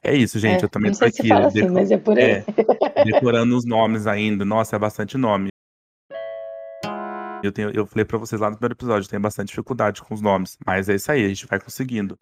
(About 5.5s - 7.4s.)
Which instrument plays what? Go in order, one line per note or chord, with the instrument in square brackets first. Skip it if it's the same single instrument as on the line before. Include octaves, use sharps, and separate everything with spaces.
[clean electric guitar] C#5 E5
[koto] G#3 [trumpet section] E4 F4 F#5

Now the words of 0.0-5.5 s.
É isso, gente. É, eu também não tô sei aqui. se fala assim, mas é por aí. é, decorando os nomes ainda. Nossa, é bastante nome.